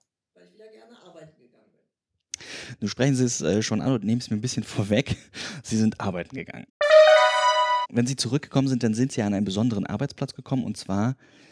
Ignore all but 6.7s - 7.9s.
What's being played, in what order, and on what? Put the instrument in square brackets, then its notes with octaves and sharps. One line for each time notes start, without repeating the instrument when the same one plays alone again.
[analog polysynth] D5
D#5
D#6
F#5
B5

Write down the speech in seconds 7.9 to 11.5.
Wenn Sie zurückgekommen sind, dann sind Sie an einen besonderen Arbeitsplatz gekommen und zwar